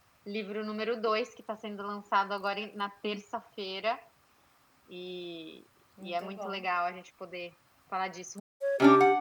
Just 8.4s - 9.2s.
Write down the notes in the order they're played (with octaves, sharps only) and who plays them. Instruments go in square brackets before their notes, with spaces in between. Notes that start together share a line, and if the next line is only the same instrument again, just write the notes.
[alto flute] C#5
[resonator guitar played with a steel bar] C3 C#4 D4 [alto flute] G4
[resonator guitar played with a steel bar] F#5